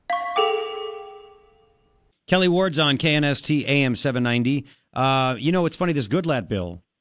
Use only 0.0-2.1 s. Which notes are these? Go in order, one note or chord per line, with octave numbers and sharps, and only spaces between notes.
F5 C#6
G#4 A4 G5 D6